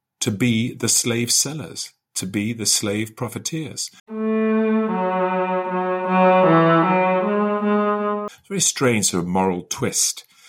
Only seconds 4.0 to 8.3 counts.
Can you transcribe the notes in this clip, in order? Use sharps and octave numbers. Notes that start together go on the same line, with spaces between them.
A3
F#3
F#3
F#3
E3
F#3
G#3
G#3